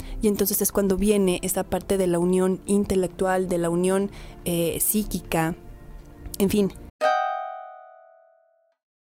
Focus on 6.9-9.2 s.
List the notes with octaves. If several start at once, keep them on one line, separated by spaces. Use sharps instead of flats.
D#5 E5 F#5 G5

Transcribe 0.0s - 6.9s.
Y entonces es cuando viene esa parte de la unión intelectual, de la unión eh, psíquica, en fin,